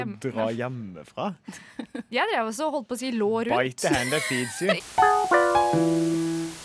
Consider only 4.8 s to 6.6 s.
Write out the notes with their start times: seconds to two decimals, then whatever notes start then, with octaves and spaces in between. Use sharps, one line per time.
4.98 G#4 F#5 A5
5.31 F4 B4 D5
5.55 G#5
5.73 E3